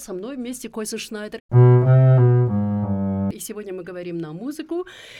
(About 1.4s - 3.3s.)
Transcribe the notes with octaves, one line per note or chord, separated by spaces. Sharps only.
B2
C3
B2
G#2
G2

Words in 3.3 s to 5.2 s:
И сегодня мы говорим на музыку.